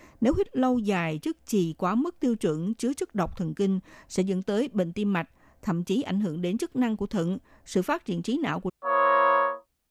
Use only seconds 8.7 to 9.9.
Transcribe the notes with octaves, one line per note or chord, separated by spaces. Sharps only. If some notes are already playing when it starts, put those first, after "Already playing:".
A#3 E4 C5 C#5 A#5 D#6